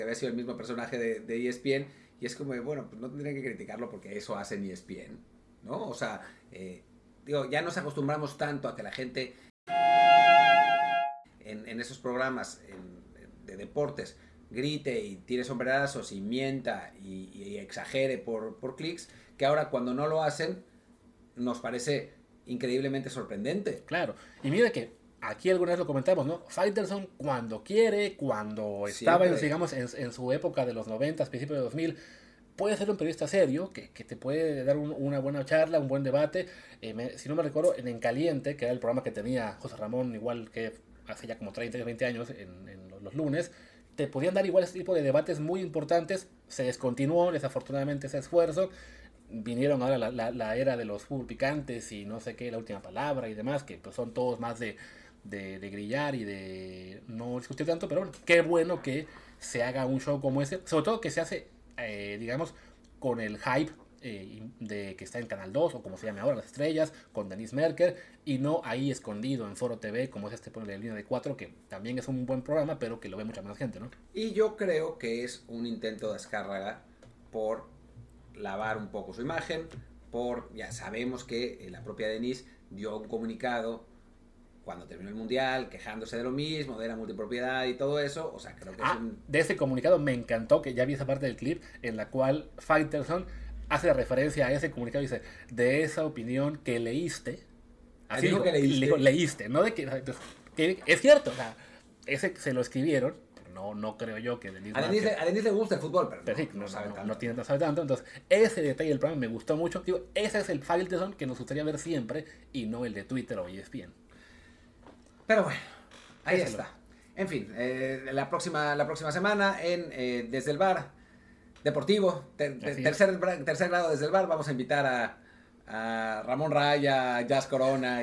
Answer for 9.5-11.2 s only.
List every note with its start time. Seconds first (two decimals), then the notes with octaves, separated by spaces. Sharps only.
9.73 F5 G#5